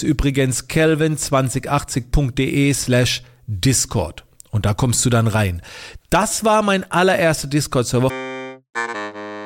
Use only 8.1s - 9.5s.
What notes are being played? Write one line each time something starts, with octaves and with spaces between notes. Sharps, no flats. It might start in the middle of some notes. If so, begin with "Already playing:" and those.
Already playing: C3
A#2
A#2
G#2
G#2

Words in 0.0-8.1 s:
übrigens kelvin2080.de slash Discord. Und da kommst du dann rein. Das war mein allererster Discord-Server